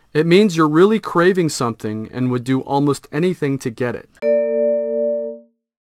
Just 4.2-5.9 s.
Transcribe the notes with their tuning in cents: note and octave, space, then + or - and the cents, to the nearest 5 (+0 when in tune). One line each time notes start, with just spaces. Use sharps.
A#3 +0 A4 +40 D5 -5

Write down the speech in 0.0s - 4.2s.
it means you're really craving something and would do almost anything to get it.